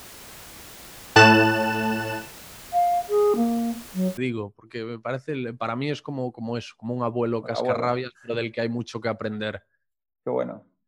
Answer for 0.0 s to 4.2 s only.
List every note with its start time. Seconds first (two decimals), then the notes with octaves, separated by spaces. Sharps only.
1.16 A2 A5 F#6 E7
2.73 F5
3.10 G#4
3.36 A#3
3.94 F#3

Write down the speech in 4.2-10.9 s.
digo, porque me parece, para mí es como, como eso, como un abuelo abuelo. cascarrabias, pero del que hay mucho que aprender. Qué bueno.